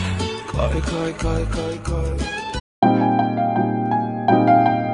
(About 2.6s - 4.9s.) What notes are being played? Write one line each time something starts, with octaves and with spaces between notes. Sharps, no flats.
A#2 G3 C4 D#4 G5
G#5
G5
F5
A#2 G3 C4 D#4 G5
G#5
A#2 G3 C4 D#4 G5
F5
G5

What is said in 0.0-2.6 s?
Koy koy koy koy koy